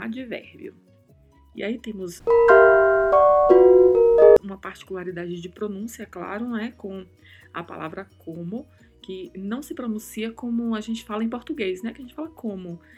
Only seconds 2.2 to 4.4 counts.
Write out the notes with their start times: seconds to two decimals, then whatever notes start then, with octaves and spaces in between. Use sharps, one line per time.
2.27 A#4 B5
2.48 G4 E5 F5 C6 F6 G6
3.12 D5 F#5 C#6
3.49 F4 F#4 B4
3.95 A#4
4.18 G#4 A#4 D#5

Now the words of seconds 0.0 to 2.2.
advérbio. E aí temos